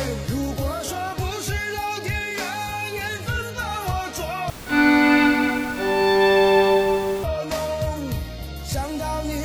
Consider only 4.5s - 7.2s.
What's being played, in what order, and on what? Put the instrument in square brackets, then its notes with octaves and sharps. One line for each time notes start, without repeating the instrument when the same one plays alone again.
[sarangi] B3 [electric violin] D4 F#5
[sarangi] G3 [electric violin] A5